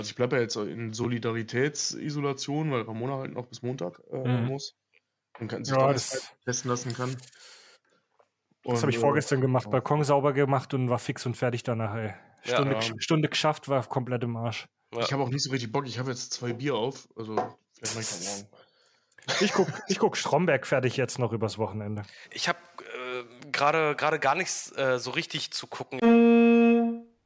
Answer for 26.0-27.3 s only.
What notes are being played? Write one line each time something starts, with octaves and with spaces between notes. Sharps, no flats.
A#3